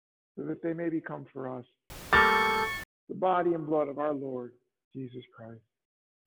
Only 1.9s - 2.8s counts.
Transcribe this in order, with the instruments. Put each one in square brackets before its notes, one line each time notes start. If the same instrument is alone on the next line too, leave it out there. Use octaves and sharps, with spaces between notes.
[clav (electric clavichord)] G3 A3 A#3 [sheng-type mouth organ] A4 G6 [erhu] C#6 [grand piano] A6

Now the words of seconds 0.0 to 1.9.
so that they may become for us